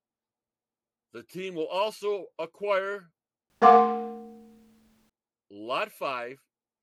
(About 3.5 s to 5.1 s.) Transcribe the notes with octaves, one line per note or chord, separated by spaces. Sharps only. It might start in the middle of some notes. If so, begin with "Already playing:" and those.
A3 A#4 F5 F#5 C6 D6